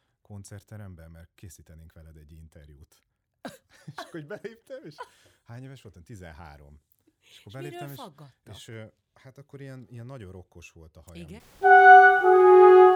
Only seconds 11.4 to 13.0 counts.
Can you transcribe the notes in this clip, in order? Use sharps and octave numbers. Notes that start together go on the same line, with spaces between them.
G4 F#5
F#4 G#4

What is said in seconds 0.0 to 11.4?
koncertterembe, mert készítenénk veled egy interjút. és akkor hogy beléptem, és hány éves voltam? 13. És akkor miről faggattak? és ö, hát akkor ilyen, ilyen nagyon rokkos volt a hajam, Igen?